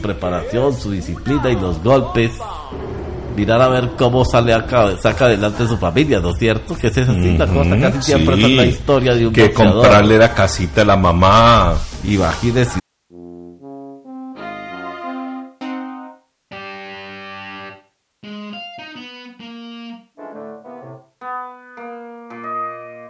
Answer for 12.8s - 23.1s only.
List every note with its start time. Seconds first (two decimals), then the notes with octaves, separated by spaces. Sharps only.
13.11 F2
13.60 C#3
14.05 C4
14.35 G#1 F4 D#5
14.69 F#2
15.04 C4
15.61 C4 D#4 F#5
16.52 D4 G4
18.24 G#3
18.53 F5
18.79 D#4
18.96 B3
19.40 A#3
20.18 E3 F3 G#3 A3 C#4 D4
20.33 A2 D3 A3
20.65 C3 E3 A#3 B3
20.82 A2 C3
21.21 B3
21.77 A#3
22.30 A#2
22.44 D#5